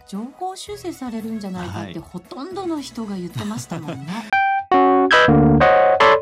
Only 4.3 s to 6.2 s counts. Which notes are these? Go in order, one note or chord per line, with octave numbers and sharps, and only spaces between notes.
G5
C#4 F#4
B4 D#5 B5 E6 G6 G#6
D2 D3 A#3
C5 C#5 D#5 F#5
A4 C#5 D5 B5 C6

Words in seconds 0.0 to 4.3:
情報修正されるんじゃないかって、ほとんどの人が言ってましたもんね